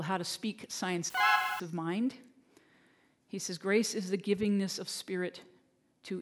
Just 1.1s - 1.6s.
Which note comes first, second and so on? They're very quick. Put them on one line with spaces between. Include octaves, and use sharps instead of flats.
F#5 C6 G#5 E6